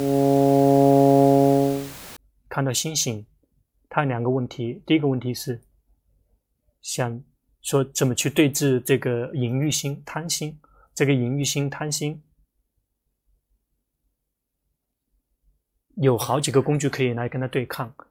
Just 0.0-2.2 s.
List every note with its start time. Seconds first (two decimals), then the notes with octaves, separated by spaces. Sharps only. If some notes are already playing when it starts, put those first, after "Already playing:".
Already playing: C#3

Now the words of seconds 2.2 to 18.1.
看到心醒，他有两个问题，第一个问题是想说怎么去对治这个淫欲心、贪心，这个淫欲心、贪心。有好几个工具可以来跟他对抗。